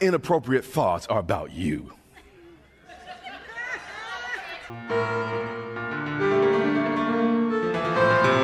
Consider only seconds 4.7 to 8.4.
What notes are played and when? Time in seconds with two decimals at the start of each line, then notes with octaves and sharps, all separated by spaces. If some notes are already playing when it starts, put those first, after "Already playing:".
Already playing: A#2
4.89 A2 A#4
5.32 A#2
5.76 A#2
5.91 D3
6.06 D3
6.20 G3 G4
6.31 A3
6.42 A#3
6.53 A3
6.64 D4
6.75 A3
6.86 A#3
6.96 A3
7.08 A#3
7.51 A4
7.63 F3
7.74 E3
7.85 F3
7.95 A2 C5
8.10 A#2
8.24 C3